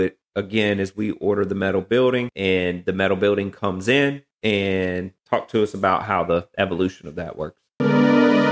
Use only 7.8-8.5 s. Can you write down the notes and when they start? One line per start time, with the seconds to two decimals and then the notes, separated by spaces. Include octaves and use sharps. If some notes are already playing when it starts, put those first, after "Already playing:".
Already playing: D3 G#3 B3 A#4 B4 D5 D#5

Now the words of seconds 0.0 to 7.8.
it again is we order the metal building, and the metal building comes in and talk to us about how the evolution of that works.